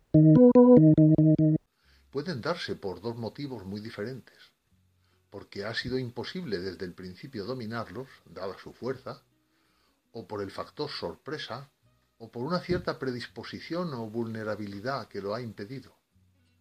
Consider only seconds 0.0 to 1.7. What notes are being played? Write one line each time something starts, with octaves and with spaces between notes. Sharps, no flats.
D#3
B3
B3
D#3
D#3
D#3
D#3